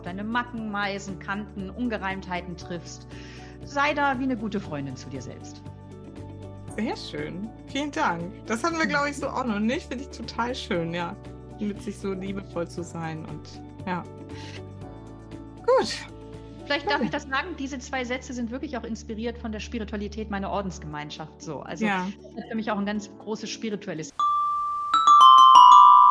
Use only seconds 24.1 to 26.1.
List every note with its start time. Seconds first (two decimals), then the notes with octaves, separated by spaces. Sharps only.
24.19 D6
24.94 E6
25.07 D6
25.21 C6
25.38 C6
25.55 B5
25.72 D6